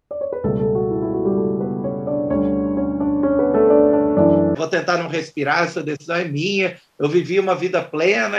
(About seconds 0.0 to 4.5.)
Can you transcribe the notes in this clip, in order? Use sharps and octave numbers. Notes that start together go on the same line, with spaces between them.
D5
C#5
B4
C#2 B2 G3 A3 A4
A3 A4
F#4
E4
E4
F#4
G3 G4
A3 A4
B3 B4
C#4 C#5
D4 D5
D2 D3 G3 C#4 C#5
C#4 C#5
D4 D5
C#4 C#5
B3 B4
A3 A4
D4 D5
D4 D5
F#2 E3 A3 D4 D5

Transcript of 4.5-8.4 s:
vou tentar não respirar, essa decisão é minha, eu vivi uma vida plena